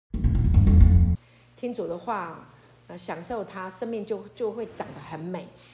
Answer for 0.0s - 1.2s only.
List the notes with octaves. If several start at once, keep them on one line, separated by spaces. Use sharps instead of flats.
E3
C3
A#2
F2
G2
F2
F2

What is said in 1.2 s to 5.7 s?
听主的话，呃，享受它，生命就就会长得很美。